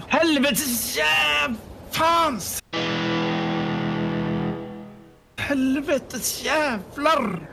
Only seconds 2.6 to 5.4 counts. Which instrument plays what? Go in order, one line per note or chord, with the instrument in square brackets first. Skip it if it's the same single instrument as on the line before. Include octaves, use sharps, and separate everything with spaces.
[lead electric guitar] E3 G#3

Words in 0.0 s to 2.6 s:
Helvetes jäv... Fans!